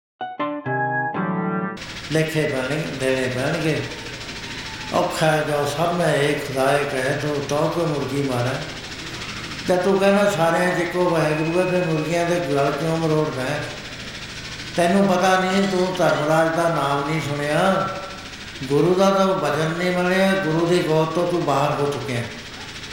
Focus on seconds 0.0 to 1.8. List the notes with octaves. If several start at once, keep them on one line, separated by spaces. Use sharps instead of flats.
F#5
D4 D5 C6
C3 D#3 G#5
A2 D3 E3 F#3 G3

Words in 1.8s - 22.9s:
ਲੇਖੇ ਬਣੇ ਦੇਣੇ ਪੈਣਗੇ। ਔਖਾ ਜੋ ਸਭ ਮੈਂ ਇੱਕ ਖੁਦਾਏ ਕਹੇ, ਤੋ ਤੋ ਕੋ ਮੁਰਗੀ ਮਾਰਾ? ਤੇ ਤੂੰ ਕਹਿੰਦਾ ਸਾਰਿਆਂ ਚ ਇੱਕੋ ਵਾਹਿਗੁਰੂ ਹੈ ਤੇ ਮੁਰਗੀਆਂ ਦੇ ਗਲ ਕਿਉਂ ਮਰੋੜਦਾ ਹੈ? ਤੈਨੂੰ ਪਤਾ ਨਹੀਂ ਤੂੰ ਧਰਮਰਾਜ ਦਾ ਨਾਮ ਨਹੀਂ ਸੁਣਿਆ। ਗੁਰੂ ਦਾ ਤਾਂ ਵਚਨ ਨਹੀਂ ਮੰਨਿਆ, ਗੁਰੂ ਦੀ ਗੋਦ ਤੋਂ ਤੂੰ ਬਾਹਰ ਹੋ ਚੁੱਕਿਆ।